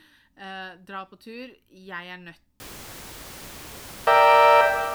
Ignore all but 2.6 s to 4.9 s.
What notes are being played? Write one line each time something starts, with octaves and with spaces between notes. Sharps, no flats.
A#4 D5 E5 G5